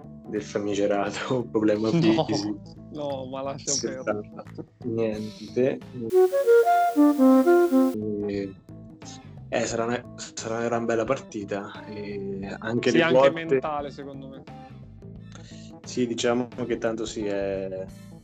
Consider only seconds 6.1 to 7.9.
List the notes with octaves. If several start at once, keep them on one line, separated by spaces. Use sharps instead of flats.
F#4
C#5
A#4
F5
D4
C4
F4
C4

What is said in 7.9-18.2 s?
E, eh, sarà, una, sarà una gran bella partita. E anche Sì, le anche quote, mentale, secondo me. sì, diciamo che tanto sì, è-